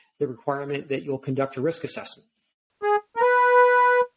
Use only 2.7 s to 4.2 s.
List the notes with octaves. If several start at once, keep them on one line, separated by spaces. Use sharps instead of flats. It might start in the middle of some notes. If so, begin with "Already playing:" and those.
G#4
A#4
B4